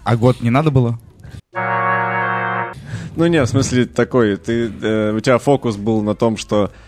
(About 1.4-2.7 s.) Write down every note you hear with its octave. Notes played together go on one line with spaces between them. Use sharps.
A#2 F#3 C#5
C5